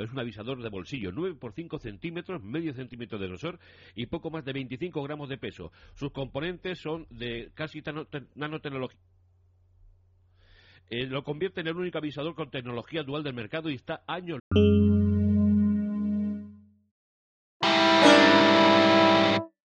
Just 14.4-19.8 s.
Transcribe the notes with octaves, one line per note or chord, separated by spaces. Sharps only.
F#2 G#3
G#2 G3 E4
C#4 D4 A#4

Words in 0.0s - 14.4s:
Es un avisador de bolsillo, 9 por 5 centímetros, medio centímetro de grosor y poco más de 25 gramos de peso. Sus componentes son de casi nanotecnología eh, lo convierte en el único avisador con tecnología dual del mercado y está años